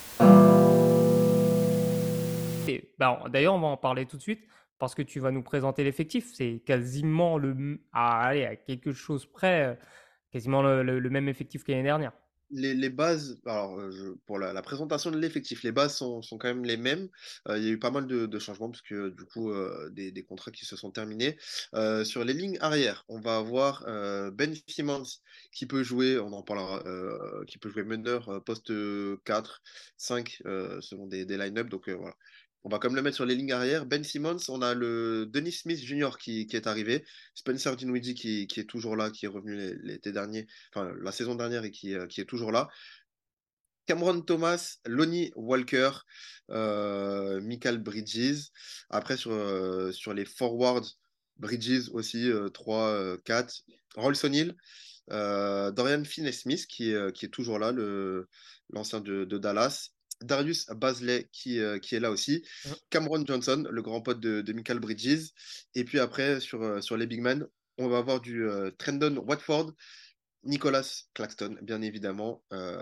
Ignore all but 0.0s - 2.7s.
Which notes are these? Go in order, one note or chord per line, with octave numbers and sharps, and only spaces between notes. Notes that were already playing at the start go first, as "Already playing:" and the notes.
A#2 E3 G3